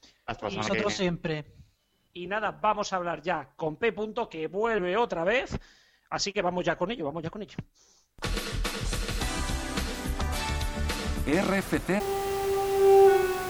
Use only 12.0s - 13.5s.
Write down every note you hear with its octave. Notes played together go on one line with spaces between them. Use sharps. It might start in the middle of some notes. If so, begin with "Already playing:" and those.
Already playing: G4
G4
F#4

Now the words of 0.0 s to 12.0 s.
Hasta Y Nosotros viene. siempre. Y nada, vamos a hablar ya con P. Punto, que vuelve otra vez. Así que vamos ya con ello, vamos ya con ello. RFC